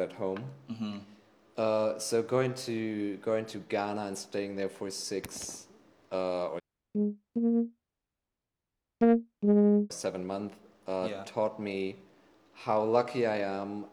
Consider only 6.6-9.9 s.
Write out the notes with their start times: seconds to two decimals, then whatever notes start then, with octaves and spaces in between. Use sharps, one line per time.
6.95 G#3
7.36 A#3
9.01 A#3
9.43 G#3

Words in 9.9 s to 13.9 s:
seven months uh, Yeah. taught me how lucky I am